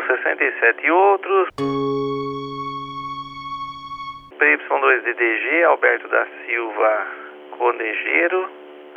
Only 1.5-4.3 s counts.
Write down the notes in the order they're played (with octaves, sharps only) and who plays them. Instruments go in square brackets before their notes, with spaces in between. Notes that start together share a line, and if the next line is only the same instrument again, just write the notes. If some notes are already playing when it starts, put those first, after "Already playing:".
[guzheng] C#3 [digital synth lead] C#6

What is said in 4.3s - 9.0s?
PY2DDG, Alberto da Silva Conejeiro,